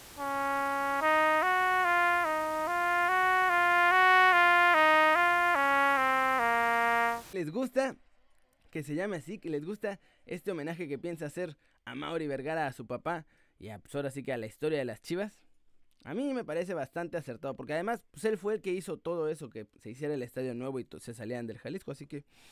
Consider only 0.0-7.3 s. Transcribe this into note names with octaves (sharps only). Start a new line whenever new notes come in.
C#4
D#4
F#4
F4
D#4
F4
F#4
F4
F#4
F4
D#4
F4
C#4
C4
A#3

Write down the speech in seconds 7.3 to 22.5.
¿Les gusta? Que se llame así, que les gusta este homenaje que piensa hacer a Mauri Vergara a su papá y a, pues ahora sí que a la historia de las chivas. A mí me parece bastante acertado, porque además pues él fue el que hizo todo eso, que se hiciera el estadio nuevo y se salían del Jalisco, así que